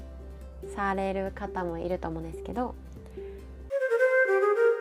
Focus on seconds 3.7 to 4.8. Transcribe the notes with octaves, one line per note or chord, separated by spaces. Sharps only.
C#5
C5
A#4
C5
G4
G#4
A#4